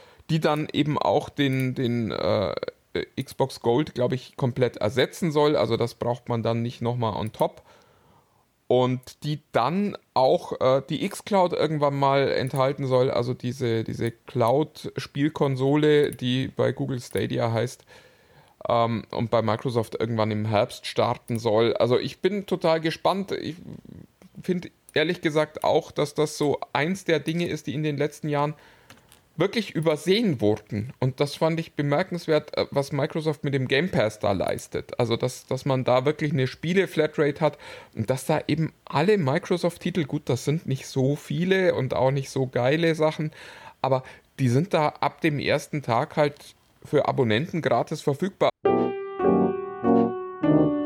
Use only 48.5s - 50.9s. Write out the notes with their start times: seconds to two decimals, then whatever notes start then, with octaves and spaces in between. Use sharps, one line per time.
48.65 A#2 F#3 B3 E4 G4 A4
49.19 F#4
49.24 G2 D#3 F#3 A#3 C#4 G4
49.83 A#2 F#3 A#3 C#4 F#4
50.43 D2 C3 D#3 D4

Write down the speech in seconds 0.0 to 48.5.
die dann eben auch den, den äh, äh, Xbox Gold, glaube ich, komplett ersetzen soll. Also das braucht man dann nicht nochmal on top. Und die dann auch äh, die X-Cloud irgendwann mal enthalten soll, also diese, diese Cloud-Spielkonsole, die bei Google Stadia heißt ähm, und bei Microsoft irgendwann im Herbst starten soll. Also ich bin total gespannt. Ich finde ehrlich gesagt auch, dass das so eins der Dinge ist, die in den letzten Jahren wirklich übersehen wurden. Und das fand ich bemerkenswert, äh, was Microsoft mit dem Game Pass da leistet. Also, dass, dass man da wirklich eine Spiele-Flatrate hat und dass da eben alle Microsoft-Titel, gut, das sind nicht so viele und auch nicht so geile Sachen, aber die sind da ab dem ersten Tag halt für Abonnenten gratis verfügbar.